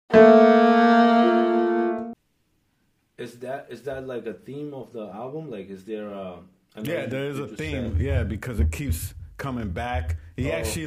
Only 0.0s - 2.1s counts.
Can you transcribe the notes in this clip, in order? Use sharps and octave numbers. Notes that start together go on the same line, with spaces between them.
A3 A#3
F4